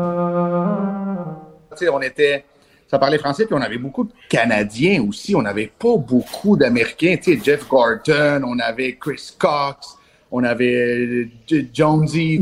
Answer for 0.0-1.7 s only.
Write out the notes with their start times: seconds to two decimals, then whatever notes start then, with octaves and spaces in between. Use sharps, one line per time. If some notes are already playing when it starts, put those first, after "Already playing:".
Already playing: F3
0.66 G#3
0.77 G3
0.92 G3
1.05 G3
1.15 F3
1.24 D#3